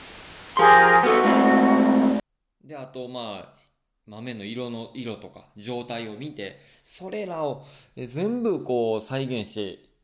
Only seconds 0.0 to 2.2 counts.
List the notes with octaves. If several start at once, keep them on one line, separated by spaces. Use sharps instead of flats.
F3 G4 G#4 A#4 C6
B3 F#4 A4
G#2 A3 C4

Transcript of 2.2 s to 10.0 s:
で、あとまあ、豆の色の、色とか、状態を見て、それらを全部こう再現して